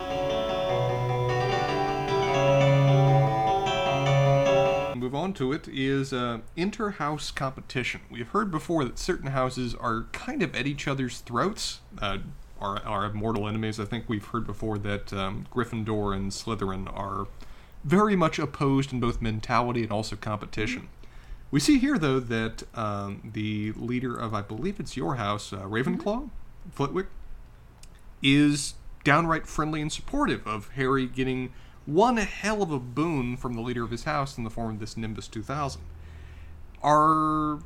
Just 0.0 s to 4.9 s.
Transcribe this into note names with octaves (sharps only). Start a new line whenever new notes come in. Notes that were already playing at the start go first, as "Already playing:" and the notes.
Already playing: F#3 C#4 E4
D3
A3
F#3
B2
B2
B2
D3 F#4
G4
D3 D4 F#4
D3 E4 G4
D3
G3 E4 G4
F#5
C#3
C#5 E5
C#3
D5 F#5
C#3
G3
A2
A2
G3
F#3 E5 G5
C#3
C#3 D5 F#5
C#3
G3 C#5 E5
D3